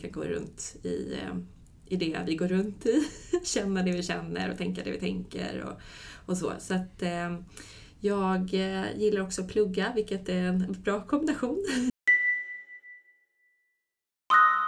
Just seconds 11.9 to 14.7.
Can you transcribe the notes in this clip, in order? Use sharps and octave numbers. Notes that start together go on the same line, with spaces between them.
B6
C6 D#6 E6 F#6 A#6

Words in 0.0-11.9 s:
kan gå runt i, eh, i det vi går runt i. Känna det vi känner och tänka det vi tänker och, och så. Så att eh, jag eh, gillar också att plugga, vilket är en bra kombination.